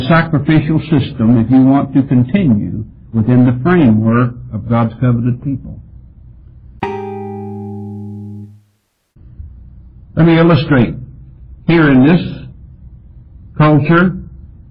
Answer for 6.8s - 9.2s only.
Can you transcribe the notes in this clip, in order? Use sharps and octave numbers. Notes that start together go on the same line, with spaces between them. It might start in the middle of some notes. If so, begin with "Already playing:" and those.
G#2 G4 G#4 A#5